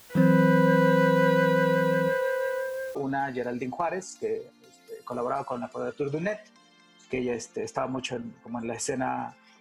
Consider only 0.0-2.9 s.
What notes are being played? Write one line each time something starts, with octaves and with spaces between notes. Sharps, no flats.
E3 F#3 C4 B4 C5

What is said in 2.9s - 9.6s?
Una, Geraldine Juárez, que este, colaboraba con la Quadrature du Net, que ella este, estaba mucho en, como en la escena,